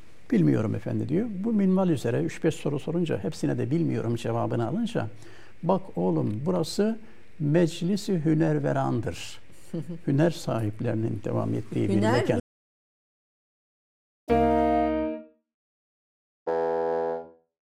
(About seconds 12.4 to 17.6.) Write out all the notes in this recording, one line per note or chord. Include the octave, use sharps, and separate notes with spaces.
C2 A#3 D#4 F5
E2